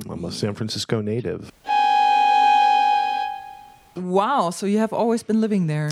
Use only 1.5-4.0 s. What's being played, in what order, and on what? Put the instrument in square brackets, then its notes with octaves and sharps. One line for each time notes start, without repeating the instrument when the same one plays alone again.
[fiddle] G5 G#5